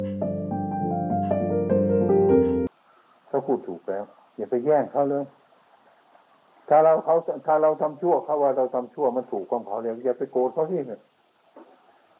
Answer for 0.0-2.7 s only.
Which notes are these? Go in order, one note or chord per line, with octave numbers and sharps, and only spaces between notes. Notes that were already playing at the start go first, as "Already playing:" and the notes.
Already playing: G2 C5
D3 F3 D5
G2 G5
G5
D3 F3
F5
G2 F5
D5
F3
A#4
G2 C5
A#4
F3
G4
F2 A#4